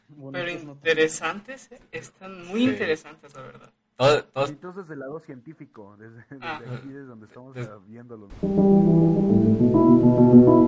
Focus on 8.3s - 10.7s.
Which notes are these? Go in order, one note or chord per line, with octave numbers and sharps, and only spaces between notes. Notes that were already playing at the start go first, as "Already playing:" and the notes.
G3
G3
E3
E3
G3
G3
A2
A2
B2
E4
B2
B2
B2
B2
E4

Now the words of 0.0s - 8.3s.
pero interesantes, ¿eh? están muy sí. interesantes, la verdad. Todo, todos... Bonitos desde el lado científico, desde, desde ah. aquí, desde donde estamos viéndolos